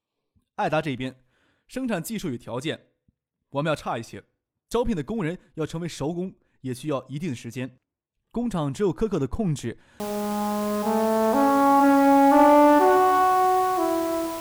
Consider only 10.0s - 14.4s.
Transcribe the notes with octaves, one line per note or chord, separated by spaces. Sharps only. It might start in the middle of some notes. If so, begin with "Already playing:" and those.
Already playing: G#3
A3
C#4
C#4
D4
F#4
E4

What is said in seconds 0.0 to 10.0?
艾达这边生产技术与条件，我们要差一些。招聘的工人要成为熟工，也需要一定的时间。工厂只有苛刻的控制